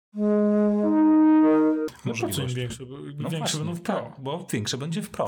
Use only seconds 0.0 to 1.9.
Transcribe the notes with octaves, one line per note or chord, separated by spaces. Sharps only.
G#3
D#4
A#4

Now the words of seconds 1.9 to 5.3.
możliwość. Po co im większe? No większe właśnie, będą w Pro. Tak, bo większe będzie w Pro.